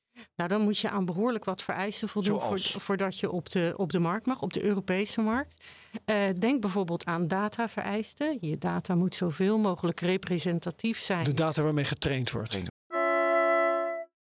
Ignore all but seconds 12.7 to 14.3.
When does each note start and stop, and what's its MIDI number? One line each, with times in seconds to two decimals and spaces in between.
12.92 14.01 61
12.92 14.01 65
12.92 14.01 76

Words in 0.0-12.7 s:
Nou, dan moet je aan behoorlijk wat vereisten voldoen voor, voordat je op de, op de markt mag, op de Europese markt. Uh, denk bijvoorbeeld aan datavereisten. Je data moet zoveel mogelijk representatief zijn. De data waarmee getraind wordt.